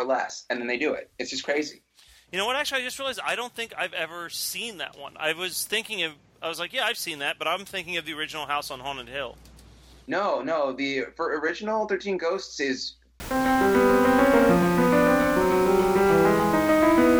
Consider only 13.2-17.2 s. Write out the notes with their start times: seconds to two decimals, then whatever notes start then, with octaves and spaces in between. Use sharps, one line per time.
13.31 C4
13.46 C4
13.61 G3
13.75 B3
13.89 C4
14.05 C4
14.18 C#4
14.34 A#3
14.49 F3
14.62 F3
14.78 B3
14.92 D4
15.07 C4
15.22 C4
15.36 F#3
15.52 F#3
15.66 G3
15.80 G3
15.95 G3
16.10 E3
16.25 G#3
16.40 G#3
16.53 D#4
16.69 D#4
16.82 E4
16.98 B3